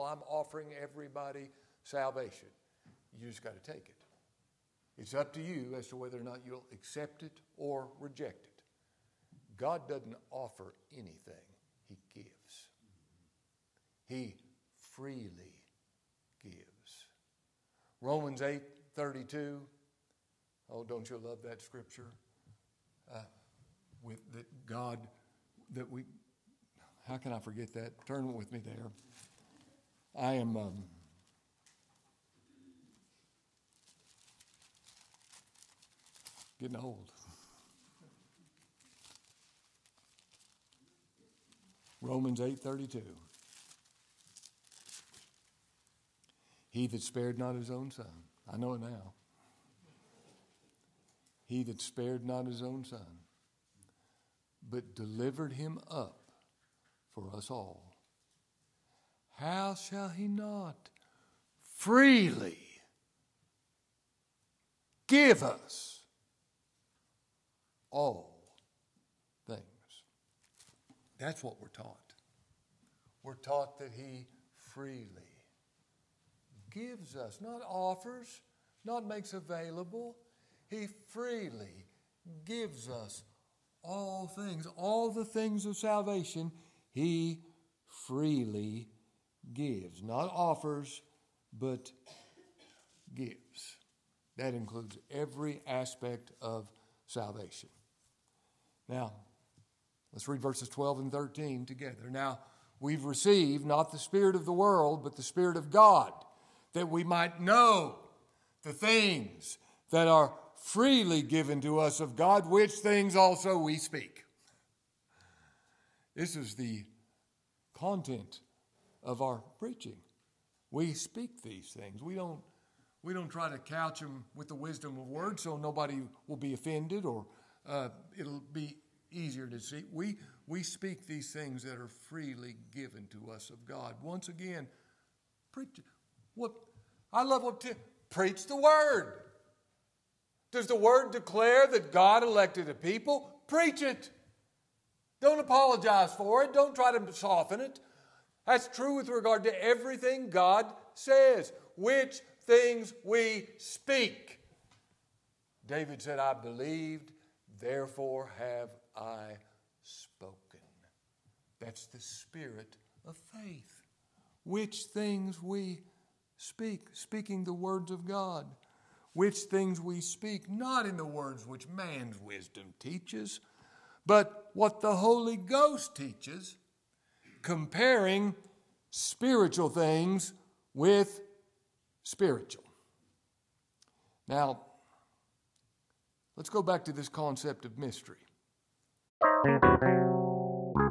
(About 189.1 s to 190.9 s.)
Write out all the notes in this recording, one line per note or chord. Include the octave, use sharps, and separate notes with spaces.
D#4 C5 C#5 D#5 E5
C#3 A#3
E2 G2 C3 F#4 B4 C#5
C3 F#3
C#2 G#4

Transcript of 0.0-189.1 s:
I'm offering everybody salvation. You just got to take it. It's up to you as to whether or not you'll accept it or reject it. God doesn't offer anything, He gives. He freely gives. Romans 8 32. Oh, don't you love that scripture? Uh, with that God, that we, how can I forget that? Turn with me there. I am. Um, getting old. Romans 8:32 He that spared not his own son. I know it now. He that spared not his own son but delivered him up for us all how shall he not freely give us all things that's what we're taught. We're taught that He freely gives us, not offers, not makes available. He freely gives us all things, all the things of salvation, He freely gives. Not offers, but gives. That includes every aspect of salvation. Now, Let's read verses 12 and 13 together. Now, we've received not the Spirit of the world, but the Spirit of God, that we might know the things that are freely given to us of God, which things also we speak. This is the content of our preaching. We speak these things. We don't, we don't try to couch them with the wisdom of words so nobody will be offended or uh, it'll be easier to see. We, we speak these things that are freely given to us of God. Once again, preach what I love what preach the word. Does the word declare that God elected a people? Preach it. Don't apologize for it. Don't try to soften it. That's true with regard to everything God says, which things we speak. David said, I believed, therefore have I spoken. That's the spirit of faith. Which things we speak, speaking the words of God. Which things we speak, not in the words which man's wisdom teaches, but what the Holy Ghost teaches, comparing spiritual things with spiritual. Now, let's go back to this concept of mystery.